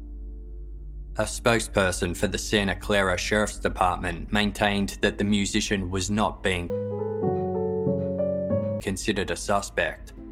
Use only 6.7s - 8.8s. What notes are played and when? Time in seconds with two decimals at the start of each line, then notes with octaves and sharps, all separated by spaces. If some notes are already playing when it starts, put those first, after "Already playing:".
Already playing: G#2 B4
6.91 G#4
6.99 A4
7.07 G#4
7.22 F#2 C#3 F#4
7.54 A4
7.86 F#2 C#3 C#5
8.18 D5
8.50 G#2 C#5